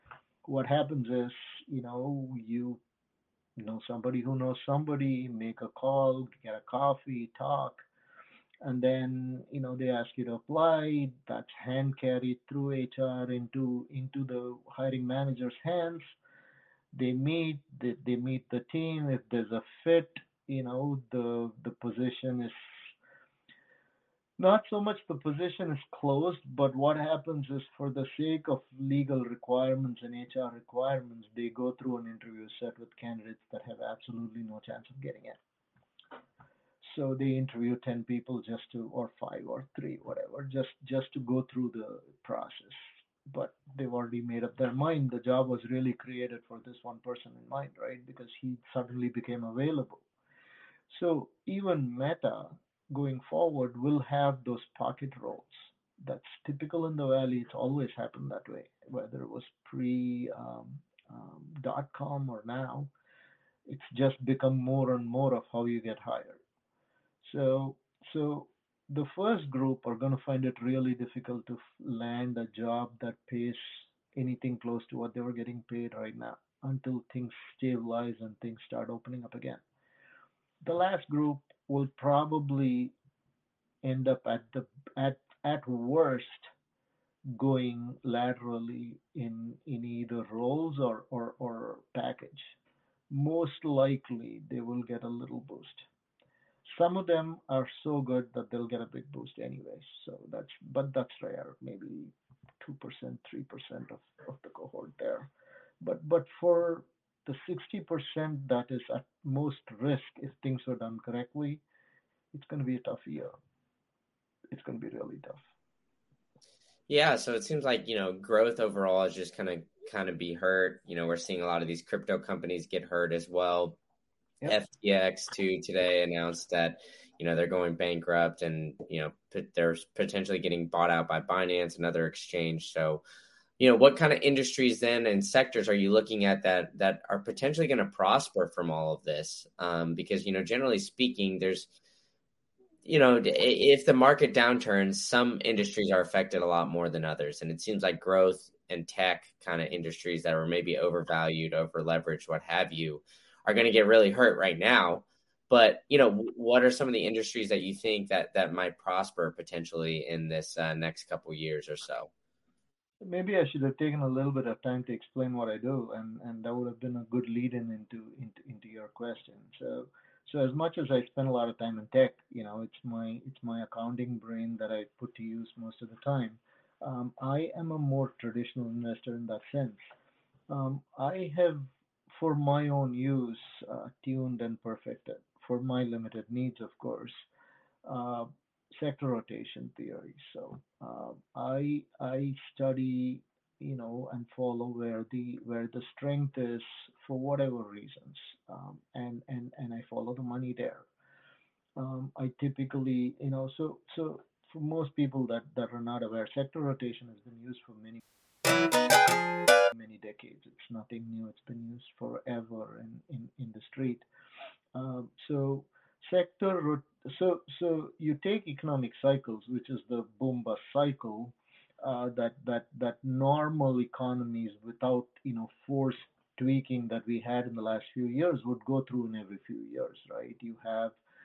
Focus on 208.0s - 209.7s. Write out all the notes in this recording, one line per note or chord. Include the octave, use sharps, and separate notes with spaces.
E3 F#3 E4
B3 D#4 B4
G#4 B4 D5 G5
F3 G#4
B4 D5 F5 G#5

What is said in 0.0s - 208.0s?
What happens is, you know, you know somebody who knows somebody, make a call, get a coffee, talk, and then you know they ask you to apply that's hand carried through hr into into the hiring manager's hands they meet they, they meet the team if there's a fit you know the the position is not so much the position is closed, but what happens is for the sake of legal requirements and HR requirements, they go through an interview set with candidates that have absolutely no chance of getting it. So they interview 10 people just to, or five or three, whatever, just, just to go through the process. But they've already made up their mind. The job was really created for this one person in mind, right? Because he suddenly became available. So even Meta going forward will have those pocket roles. That's typical in the Valley. It's always happened that way, whether it was pre um, um, dot com or now. It's just become more and more of how you get hired. So, so the first group are going to find it really difficult to land a job that pays anything close to what they were getting paid right now until things stabilize and things start opening up again. The last group will probably end up at the at at worst going laterally in in either roles or or, or package. Most likely they will get a little boost some of them are so good that they'll get a big boost anyway. So that's but that's rare, maybe two percent, three percent of, of the cohort there. But but for the sixty percent that is at most risk if things are done correctly, it's going to be a tough year. It's going to be really tough. Yeah, so it seems like, you know, growth overall is just kind of kind of be hurt. You know, we're seeing a lot of these crypto companies get hurt as well. Yep. FTX too today announced that you know they're going bankrupt and you know they're potentially getting bought out by Binance, another exchange. So, you know, what kind of industries then and sectors are you looking at that that are potentially going to prosper from all of this? Um, because you know, generally speaking, there's you know, if the market downturns, some industries are affected a lot more than others, and it seems like growth and tech kind of industries that are maybe overvalued, over leveraged, what have you, are going to get really hurt right now. But you know, what are some of the industries that you think that that might prosper potentially in this uh, next couple years or so? Maybe I should have taken a little bit of time to explain what I do, and and that would have been a good lead in into into, into your question. So so as much as I spend a lot of time in tech, you know, it's my it's my accounting brain that I put to use most of the time. Um, I am a more traditional investor in that sense. Um, I have, for my own use, uh, tuned and perfected for my limited needs, of course, uh, sector rotation theory. So uh, I I study you know and follow where the where the strength is for whatever reasons um, and and and i follow the money there um, i typically you know so so for most people that that are not aware sector rotation has been used for many